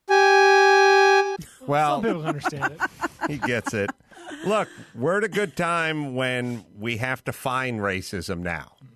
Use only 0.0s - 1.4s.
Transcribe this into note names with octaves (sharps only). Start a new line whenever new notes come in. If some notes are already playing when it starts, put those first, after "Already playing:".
G4 G#5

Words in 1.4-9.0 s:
Well, Some people understand it. he gets it. Look, we're at a good time when we have to find racism now.